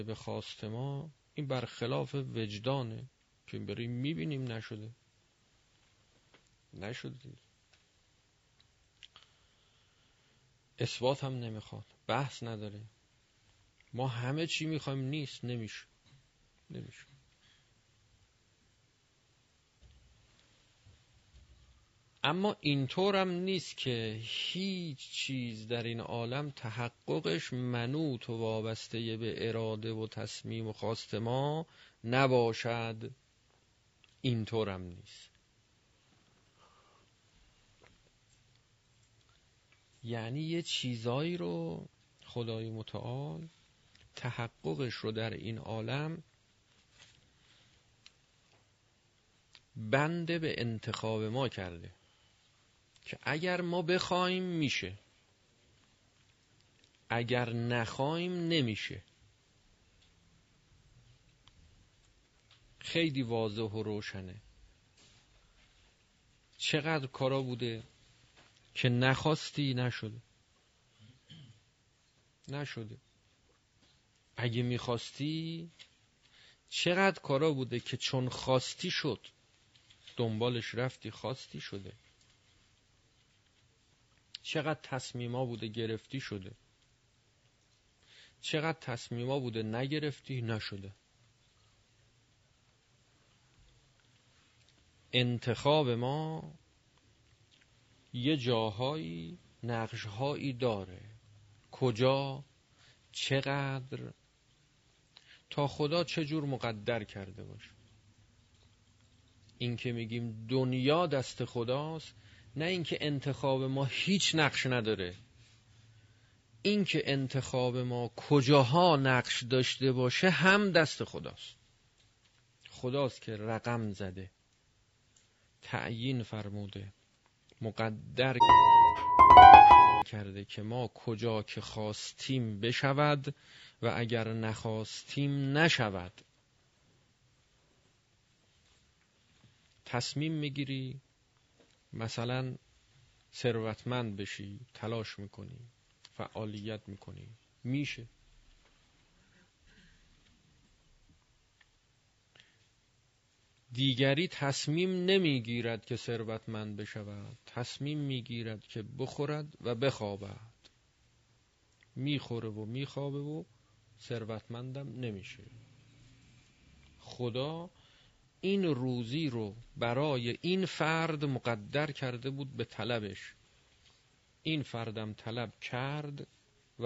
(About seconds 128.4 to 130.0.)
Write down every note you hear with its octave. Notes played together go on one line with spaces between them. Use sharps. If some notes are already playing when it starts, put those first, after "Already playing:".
Already playing: A#5
B5
C6
B5
F#5
G5
G#5
B5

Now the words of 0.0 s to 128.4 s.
به خواست ما این برخلاف وجدانه که بریم می‌بینیم نشده. نشده. اثبات هم نمی‌خواد بحث نداره. ما همه چی می‌خوایم نیست نمیشه. نمیشه. اما اینطورم نیست که هیچ چیز در این عالم تحققش منوط و وابسته به اراده و تصمیم و خواست ما نباشد. اینطورم نیست. یعنی یه چیزایی رو خدای متعال تحققش رو در این عالم بنده به انتخاب ما کرده که اگر ما بخوایم میشه اگر نخوایم نمیشه. خیلی واضح و روشنه. چقدر کارا بوده؟ که نخواستی نشده. نشده. اگه می‌خواستی چقدر کارا بوده که چون خواستی شد دنبالش رفتی خواستی شده. چقدر تصمیما بوده گرفتی شده. چقدر تصمیما بوده نگرفتی نشده. انتخاب ما یه جاهایی نقشهایی داره. کجا؟ چقدر؟ تا خدا چجور مقدر کرده باشه؟ این که میگیم دنیا دست خداست نه اینکه انتخاب ما هیچ نقش نداره. اینکه انتخاب ما کجاها نقش داشته باشه هم دست خداست. خداست که رقم زده تعیین فرموده. مقدر